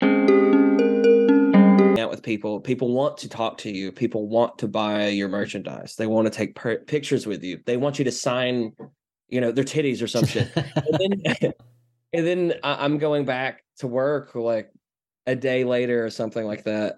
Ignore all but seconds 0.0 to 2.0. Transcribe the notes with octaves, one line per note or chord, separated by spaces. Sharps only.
G#3 C4 C#4
G4
C#4
A#4
A#4
C#4
G3 G#3 C4
G4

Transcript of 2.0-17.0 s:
out with people. People want to talk to you. People want to buy your merchandise. They want to take per- pictures with you. They want you to sign you know their titties or some shit. And then, and then I- i'm going back to work like a day later or something like that